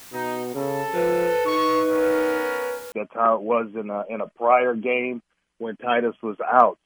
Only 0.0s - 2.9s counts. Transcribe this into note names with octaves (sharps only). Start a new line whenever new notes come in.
B2 D#4
C#3 A4
F3 B4
D#4 C#6
B3 C#4 A#4